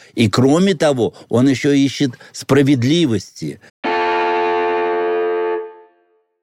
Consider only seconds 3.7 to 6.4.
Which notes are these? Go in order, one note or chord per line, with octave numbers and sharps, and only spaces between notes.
F4 A4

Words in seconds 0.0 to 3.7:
И кроме того, он еще ищет справедливости.